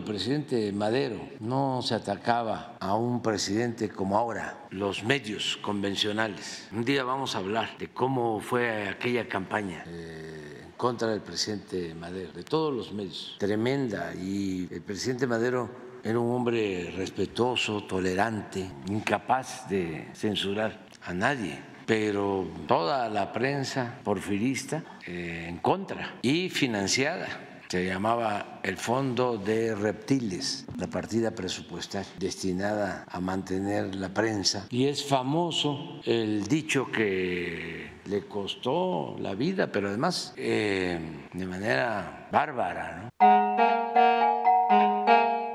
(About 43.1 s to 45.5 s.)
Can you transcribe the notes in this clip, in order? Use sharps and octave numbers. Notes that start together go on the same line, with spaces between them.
G#3 F#5 A#5
A#3 E5 G#5
A#3 D#5 F#5
E5 G#5
F#5 A#5
G#3 F#5 A#5
A#3 E5 G#5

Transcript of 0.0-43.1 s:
presidente Madero no se atacaba a un presidente como ahora, los medios convencionales. Un día vamos a hablar de cómo fue aquella campaña. Eh, contra del presidente Madero, de todos los medios, tremenda. Y el presidente Madero era un hombre respetuoso, tolerante, incapaz de censurar a nadie pero toda la prensa porfirista eh, en contra y financiada se llamaba el Fondo de Reptiles, la partida presupuestal destinada a mantener la prensa. Y es famoso el dicho que le costó la vida, pero además eh, de manera bárbara